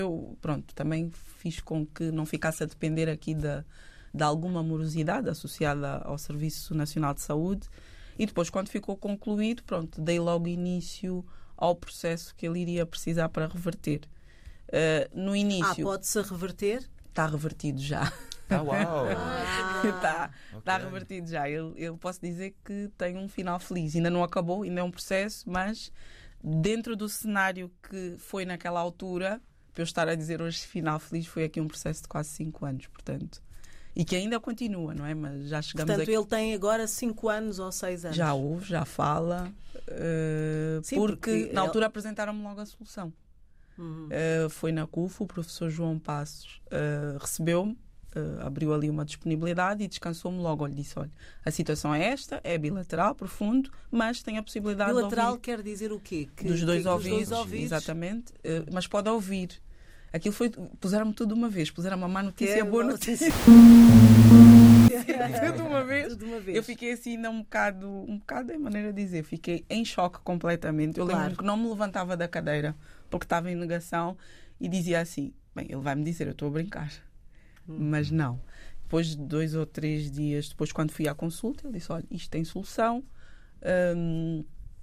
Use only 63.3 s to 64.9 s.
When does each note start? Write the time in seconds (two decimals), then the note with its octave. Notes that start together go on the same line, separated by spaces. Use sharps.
63.47 A#3
63.89 A2
64.31 A#3